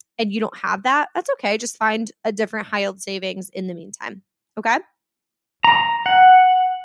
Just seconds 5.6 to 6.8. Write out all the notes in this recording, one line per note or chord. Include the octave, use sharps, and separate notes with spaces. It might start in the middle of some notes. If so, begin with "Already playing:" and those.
A#5
F#5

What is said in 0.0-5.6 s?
and you don't have that that's okay just find a different high yield savings in the meantime okay